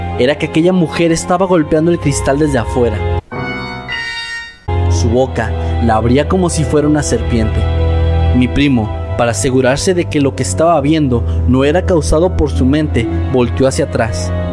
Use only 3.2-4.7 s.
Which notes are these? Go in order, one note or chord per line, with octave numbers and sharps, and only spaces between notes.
C2 B2 F#5
A#4 F#5 A#5 B6 F7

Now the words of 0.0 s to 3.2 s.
era que aquella mujer estaba golpeando el cristal desde afuera.